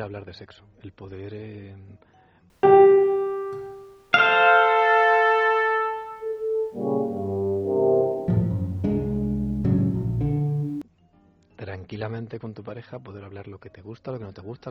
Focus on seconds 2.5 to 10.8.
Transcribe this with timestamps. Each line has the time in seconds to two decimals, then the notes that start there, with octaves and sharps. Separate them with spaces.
2.63 G4
4.14 A4 C5 F5
6.22 A4
6.75 A#2 C#3 G3 A#3
7.10 G2
7.65 E2 G2 C3 G4 A#4
8.28 D#1 A2 F3
8.51 F#2
8.84 C2 G#3 D4
9.64 F#1 A2 C#3 F#3
9.94 A#1
10.21 D3